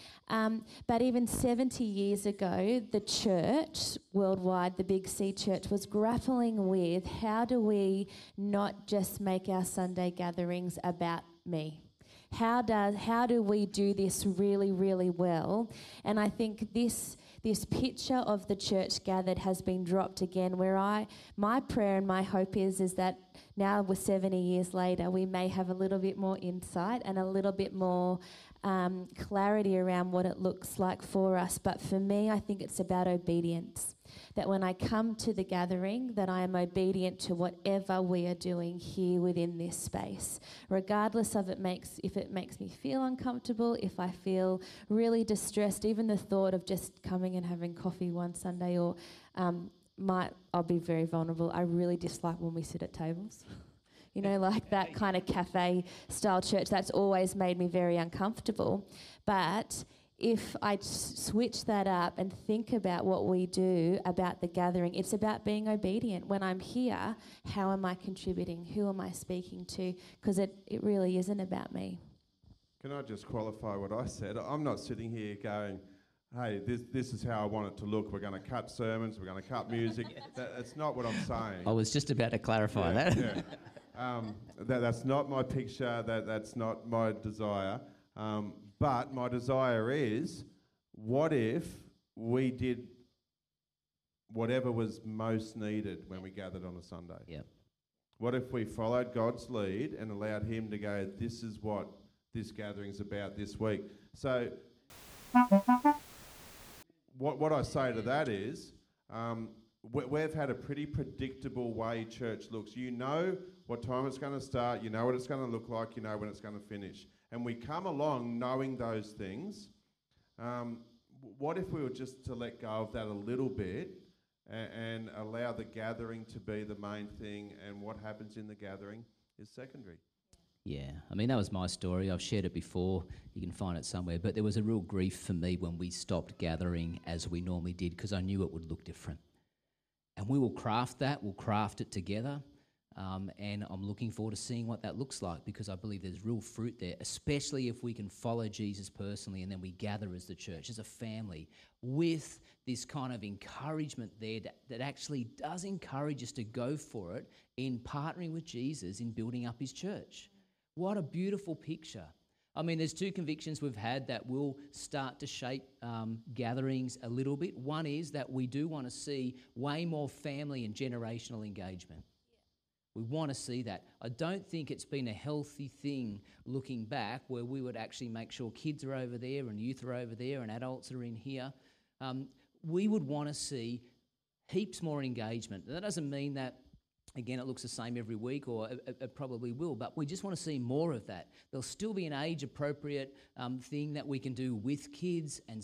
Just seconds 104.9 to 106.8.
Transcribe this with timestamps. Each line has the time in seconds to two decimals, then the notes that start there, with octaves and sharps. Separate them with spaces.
105.35 B3
105.51 G3
105.68 B3
105.85 D4